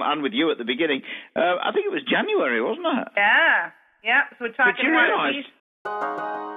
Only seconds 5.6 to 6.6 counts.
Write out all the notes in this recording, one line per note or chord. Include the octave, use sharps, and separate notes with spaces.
G#3 D#5 F#5
D#4 C#5 F5
G#3 D#5 F#5
D#4